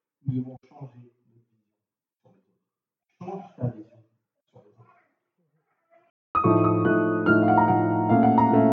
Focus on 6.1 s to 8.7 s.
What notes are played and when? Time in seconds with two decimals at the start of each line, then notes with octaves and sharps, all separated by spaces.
6.35 D#6
6.44 A2 F3 A3 D#4 C#6
6.64 D#6
6.85 A2 F3 A3 D#4 F#6
7.26 A2 F3 A3 D#4 F6
7.42 F5
7.48 F#5
7.57 A#5
7.68 A2 F3 A3 D#4 F#5
8.09 A#2 A3 C#4 F5
8.23 F#5
8.38 A#5
8.51 A#2 A3 C#4